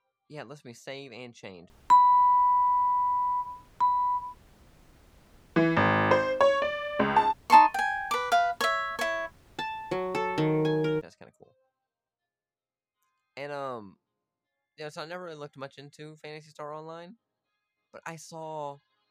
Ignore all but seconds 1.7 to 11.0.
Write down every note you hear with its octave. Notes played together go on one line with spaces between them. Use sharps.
B5
B5
E3
G#1
C5
C#5
D5
C#2
A5
D#4 A5 C6 C#6
G5 G#5
B4 D6
B4 F5
C#5 E5
E4 C#5
A5
F#3
A4
D#3
G#5
A#4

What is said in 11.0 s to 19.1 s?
That's kinda cool. And um, yeah, so I never really looked much into Phantasy Star Online, but I saw